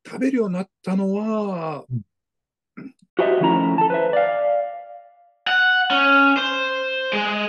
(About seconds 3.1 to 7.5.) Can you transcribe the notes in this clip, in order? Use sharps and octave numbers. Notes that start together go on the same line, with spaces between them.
F#4 G4 C5 D#5 E5
D#3 F3 A3 C#4 E4 A#5
A4 A5
B4 C5 E5
D5 F5
F#5
C#4
C5
G#3